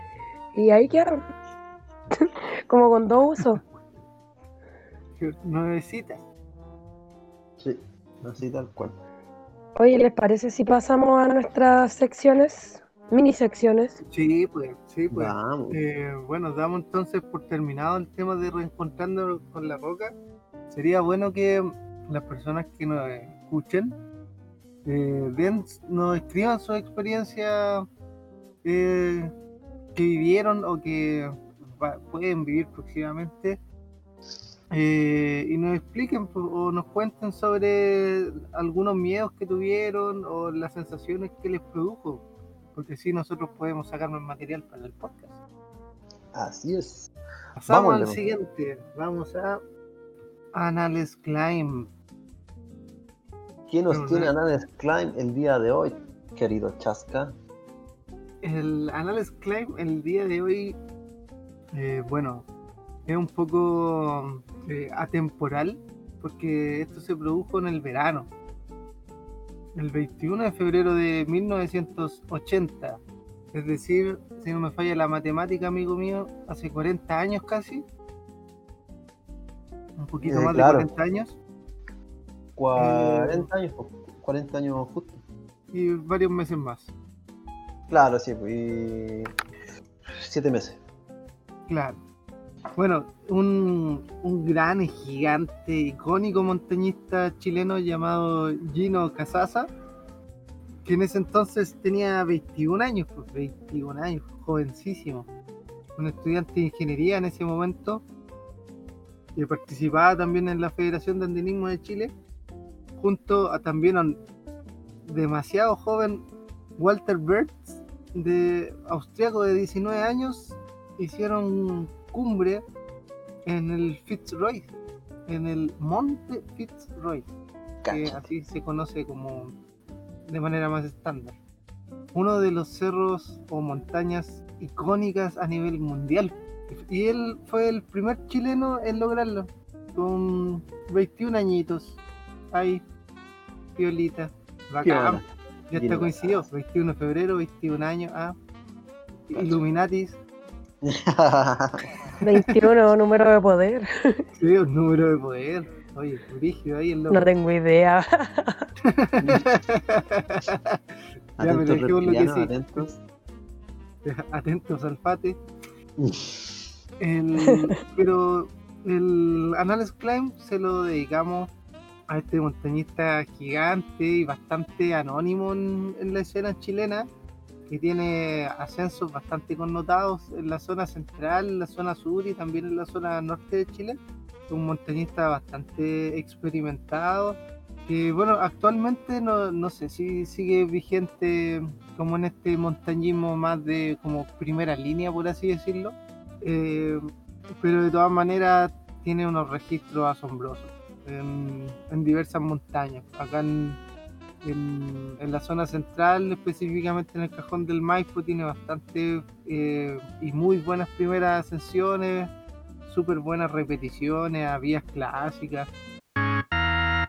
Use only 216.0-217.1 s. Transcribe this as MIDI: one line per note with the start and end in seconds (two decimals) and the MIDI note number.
216.16 216.41 44
216.16 216.41 61
216.52 217.04 40
216.52 217.04 77
216.52 217.04 82